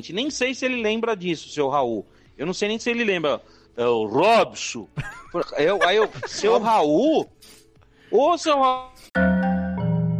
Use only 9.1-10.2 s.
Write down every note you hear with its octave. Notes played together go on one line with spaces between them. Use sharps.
E2 F#3 C4 C5 F6 A6
G5 G6
A#2 E3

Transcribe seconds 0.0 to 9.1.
Gente, Nem sei se ele lembra disso, seu Raul. Eu não sei nem se ele lembra. É o Robson. Eu, aí eu, seu Raul? Ô, seu Raul,